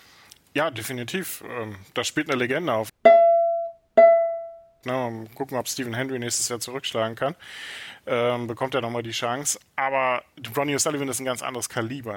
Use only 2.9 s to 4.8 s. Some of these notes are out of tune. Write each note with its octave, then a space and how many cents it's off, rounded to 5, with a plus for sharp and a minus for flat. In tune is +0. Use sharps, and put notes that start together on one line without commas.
E5 +40
E5 +25